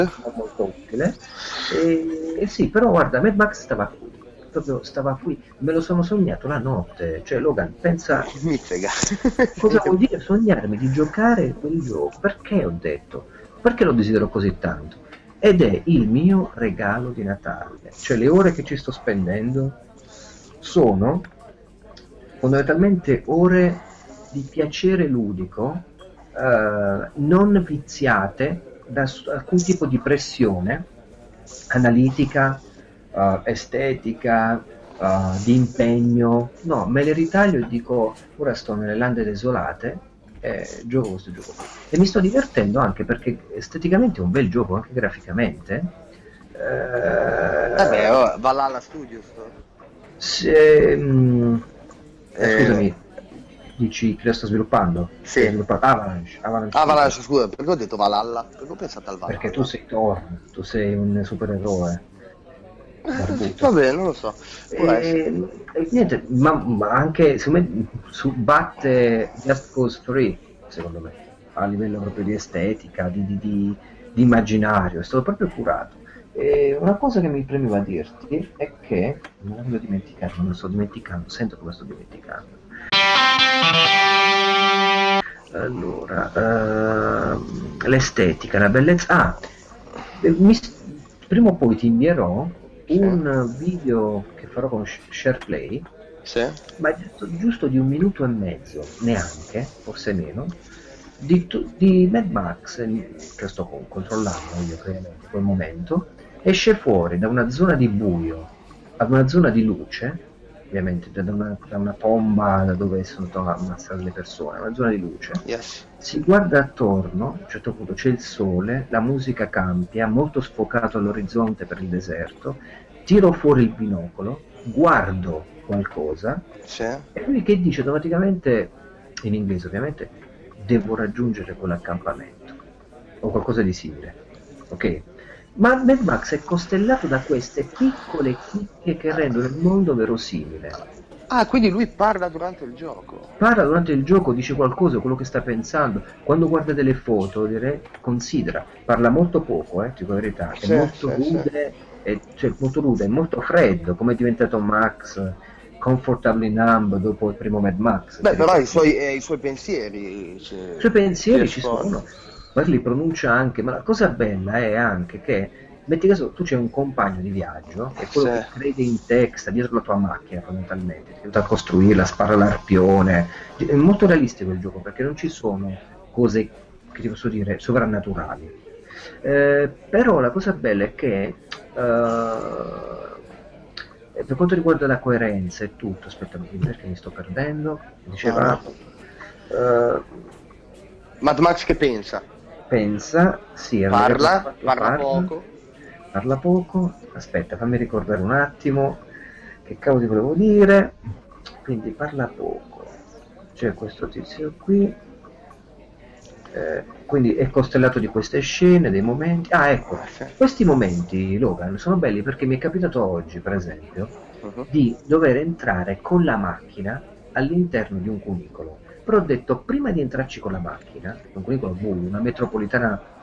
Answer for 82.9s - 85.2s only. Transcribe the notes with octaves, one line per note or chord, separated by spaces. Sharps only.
G3
C4
C4
E3
E3
G3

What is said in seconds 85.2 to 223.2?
Allora, ehm, l'estetica, la bellezza. Ah, eh, mi prima o poi ti invierò un video farò con Sh- SharePlay, Sì? ma giusto, di un minuto e mezzo, neanche, forse meno, di, di Mad Max, eh, che sto con- controllando io chiaramente in quel momento, esce fuori da una zona di buio ad una zona di luce, ovviamente da una, da una tomba da dove sono state ammassate le persone, una zona di luce, Yes. si guarda attorno, a un certo punto c'è il sole, la musica cambia, molto sfocato all'orizzonte per il deserto, tiro fuori il binocolo, guardo qualcosa Sì? e lui che dice automaticamente, in inglese ovviamente, devo raggiungere quell'accampamento o qualcosa di simile, ok? Ma Mad Max è costellato da queste piccole chicche che rendono il mondo verosimile. Ah, quindi lui parla durante il gioco. parla durante il gioco, dice qualcosa, quello che sta pensando. Quando guarda delle foto, direi, considera, parla molto poco, eh, dico la verità, è Sì, molto sì, rude, È, cioè, molto rude, è molto freddo, come è diventato Max, comfortably numb dopo il primo Mad Max. Beh, però i suoi, eh, i suoi pensieri. cioè, I suoi pensieri ci sono, ma li pronuncia anche, ma la cosa bella è anche che, metti caso, tu c'è un compagno di viaggio, e quello Sì. che crede in te, sta dietro la tua macchina fondamentalmente, ti aiuta a costruirla, spara l'arpione, è molto realistico il gioco perché non ci sono cose, che ti posso dire, sovrannaturali. Eh, però la cosa bella è che eh, per quanto riguarda la coerenza e tutto, aspetta perché mi sto perdendo, diceva... eh, Mad Max che pensa? pensa, sì, Parla, una- parla poco. Parla poco, aspetta, fammi ricordare un attimo che cavolo ti volevo dire, quindi parla poco, c'è questo tizio qui, eh, quindi è costellato di queste scene, dei momenti, ah ecco, questi momenti, Logan, sono belli perché mi è capitato oggi, per esempio, Mhm. di dover entrare con la macchina all'interno di un cunicolo. Però ho detto, prima di entrarci con la macchina, un cunicolo buio, una metropolitana